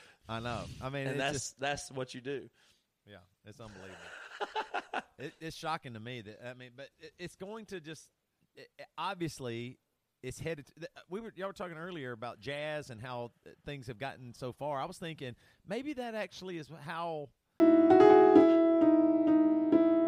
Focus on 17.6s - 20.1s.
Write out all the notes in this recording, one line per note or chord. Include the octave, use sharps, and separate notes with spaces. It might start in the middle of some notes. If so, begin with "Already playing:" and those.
Already playing: D#4 E4 F#4
F#4
G#4
F#4
E4
D#4
D#4
E4